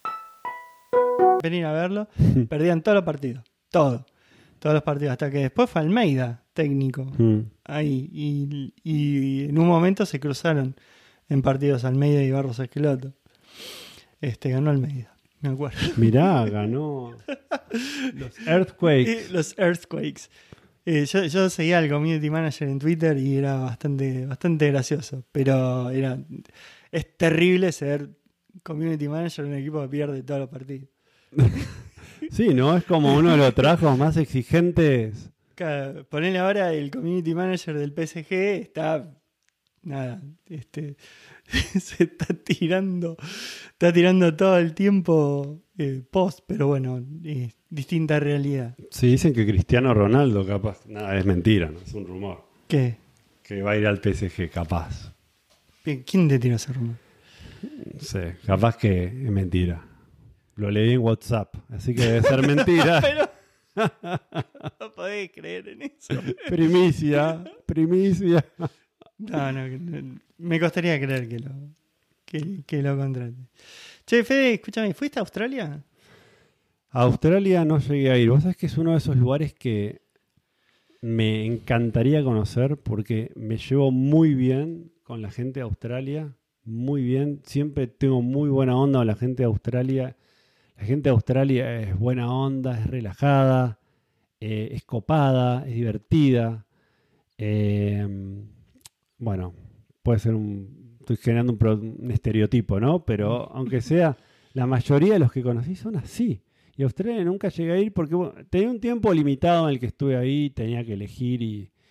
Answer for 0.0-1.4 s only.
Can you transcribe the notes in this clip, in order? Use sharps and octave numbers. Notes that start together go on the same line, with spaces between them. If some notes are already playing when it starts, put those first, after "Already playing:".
E6
B5
B4
F#4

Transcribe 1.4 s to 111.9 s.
pena ir a verlo. Perdían todos los partidos, todo todos los partidos, hasta que después fue Almeida, técnico, mm. ahí, y, en un momento se cruzaron en partidos Almeida y Barros Esqueloto. Este, ganó Almeida, me acuerdo. Mirá, ganó los Earthquakes. los Earthquakes. Eh, yo, seguía al community manager en Twitter y era bastante, bastante gracioso, pero era es terrible ser community manager en un equipo que pierde todos los partidos. Sí, ¿no? Es como uno de los trabajos más exigentes. Claro, ponele ahora el community manager del PSG, está. Nada, este. se está tirando. Está tirando todo el tiempo eh, post, pero bueno, distinta realidad. Sí, dicen que Cristiano Ronaldo, capaz. Nada, es mentira, ¿no? Es un rumor. ¿Qué? Que va a ir al PSG, capaz. ¿Quién te tiró ese rumor? No sé, capaz que es mentira. Lo leí en WhatsApp, así que debe ser mentira. Pero no podés creer en eso. primicia, primicia. No, no, me costaría creer que lo, que, lo contrate. Che, Fede, escúchame, ¿fuiste a Australia? A Australia no llegué a ir. Vos sabés que es uno de esos lugares que me encantaría conocer porque me llevo muy bien con la gente de Australia, muy bien. Siempre tengo muy buena onda con la gente de Australia. La gente de Australia es buena onda, es relajada, eh, es copada, es divertida. Eh, bueno, puede ser un... Estoy generando un, pro- un estereotipo, ¿no? Pero aunque sea, la mayoría de los que conocí son así. Y a Australia nunca llegué a ir porque bueno, tenía un tiempo limitado en el que estuve ahí, tenía que elegir y,